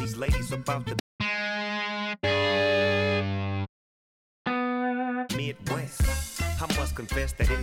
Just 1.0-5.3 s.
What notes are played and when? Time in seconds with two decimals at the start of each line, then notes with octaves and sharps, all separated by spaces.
1.21 G#3
2.24 G2 G#4 D5
4.47 B3